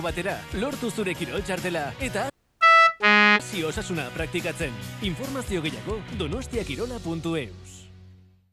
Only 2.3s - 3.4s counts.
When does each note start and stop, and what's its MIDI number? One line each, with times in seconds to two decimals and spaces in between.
2.62 2.86 76
3.02 3.36 56